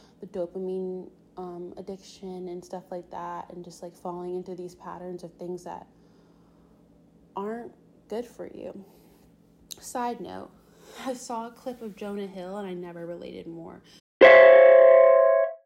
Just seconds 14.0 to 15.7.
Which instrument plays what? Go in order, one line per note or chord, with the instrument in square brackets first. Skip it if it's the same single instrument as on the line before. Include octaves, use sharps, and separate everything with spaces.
[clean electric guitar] C5 C#5 E5 F5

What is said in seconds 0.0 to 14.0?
the dopamine um, addiction and stuff like that, and just like falling into these patterns of things that aren't good for you. Side note, I saw a clip of Jonah Hill and I never related more.